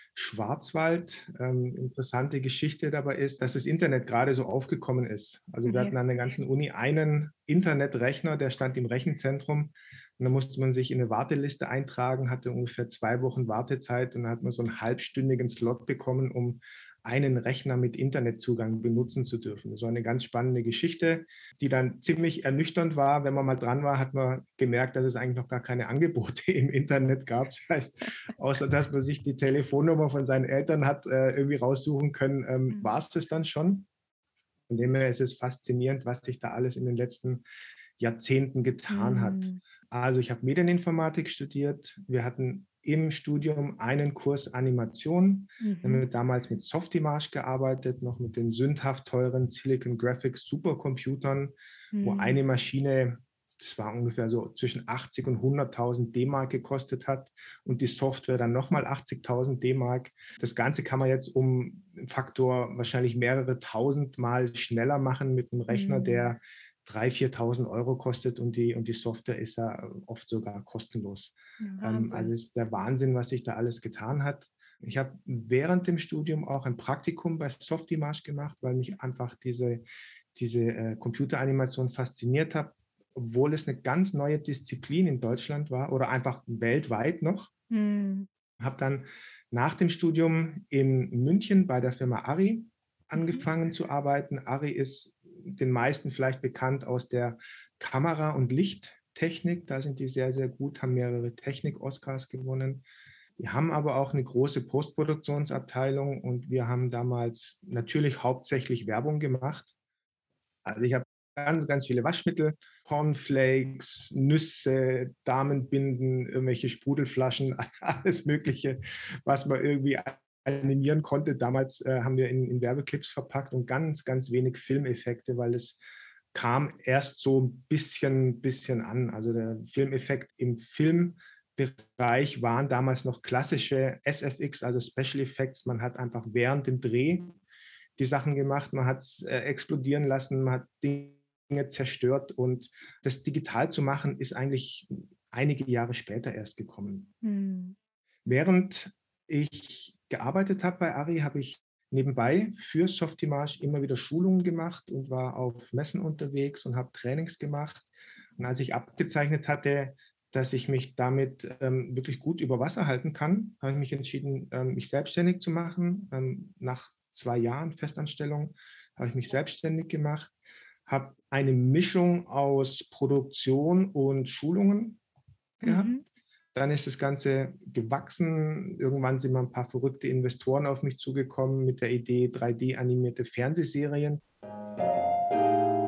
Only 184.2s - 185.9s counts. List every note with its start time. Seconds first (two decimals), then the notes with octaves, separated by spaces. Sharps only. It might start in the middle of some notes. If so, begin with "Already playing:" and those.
184.43 G#2
184.77 F2 F#3 D#5 F5
184.97 F5
185.31 A2 D#4 G4 G#4 F5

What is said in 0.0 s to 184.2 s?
Schwarzwald. Ähm, interessante Geschichte dabei ist, dass das Internet gerade so aufgekommen ist. Also okay. wir hatten an der ganzen Uni einen Internetrechner, der stand im Rechenzentrum. Und dann musste man sich in eine Warteliste eintragen, hatte ungefähr zwei Wochen Wartezeit und dann hat man so einen halbstündigen Slot bekommen, um einen Rechner mit Internetzugang benutzen zu dürfen. Das war eine ganz spannende Geschichte, die dann ziemlich ernüchternd war. Wenn man mal dran war, hat man gemerkt, dass es eigentlich noch gar keine Angebote im Internet gab. Das heißt, außer dass man sich die Telefonnummer von seinen Eltern hat äh, irgendwie raussuchen können, ähm, mhm. war es das dann schon. Von dem her ist es faszinierend, was sich da alles in den letzten Jahrzehnten getan mhm. hat. Also ich habe Medieninformatik studiert. Wir hatten im Studium einen Kurs Animation. Mhm. Wir haben damals mit Softimage gearbeitet, noch mit den sündhaft teuren Silicon Graphics Supercomputern, mhm. wo eine Maschine, das war ungefähr so zwischen 80 und 100.000 D-Mark gekostet hat und die Software dann nochmal 80.000 D-Mark. Das Ganze kann man jetzt um Faktor wahrscheinlich mehrere tausend Mal schneller machen mit einem Rechner, mhm. der 3.000, 4.000 Euro kostet und die, und die Software ist ja oft sogar kostenlos. Ja, ähm, also ist der Wahnsinn, was sich da alles getan hat. Ich habe während dem Studium auch ein Praktikum bei Softimage gemacht, weil mich einfach diese, diese äh, Computeranimation fasziniert hat, obwohl es eine ganz neue Disziplin in Deutschland war oder einfach weltweit noch. Mhm. Habe dann nach dem Studium in München bei der Firma Ari angefangen mhm. zu arbeiten. Ari ist den meisten vielleicht bekannt aus der Kamera- und Lichttechnik. Da sind die sehr, sehr gut, haben mehrere Technik-Oscars gewonnen. Wir haben aber auch eine große Postproduktionsabteilung und wir haben damals natürlich hauptsächlich Werbung gemacht. Also ich habe ganz, ganz viele Waschmittel, Cornflakes, Nüsse, Damenbinden, irgendwelche Sprudelflaschen, alles Mögliche, was man irgendwie animieren konnte. Damals äh, haben wir in, in Werbeclips verpackt und ganz, ganz wenig Filmeffekte, weil es kam erst so ein bisschen, bisschen an. Also der Filmeffekt im Filmbereich waren damals noch klassische SFX, also Special Effects. Man hat einfach während dem Dreh die Sachen gemacht, man hat es äh, explodieren lassen, man hat Dinge zerstört und das digital zu machen ist eigentlich einige Jahre später erst gekommen. Mhm. Während ich gearbeitet habe bei Ari, habe ich nebenbei für Softimage immer wieder Schulungen gemacht und war auf Messen unterwegs und habe Trainings gemacht. Und als ich abgezeichnet hatte, dass ich mich damit ähm, wirklich gut über Wasser halten kann, habe ich mich entschieden, ähm, mich selbstständig zu machen. Ähm, nach zwei Jahren Festanstellung habe ich mich selbstständig gemacht, habe eine Mischung aus Produktion und Schulungen mhm. gehabt dann ist das Ganze gewachsen. Irgendwann sind mal ein paar verrückte Investoren auf mich zugekommen mit der Idee, 3D-animierte Fernsehserien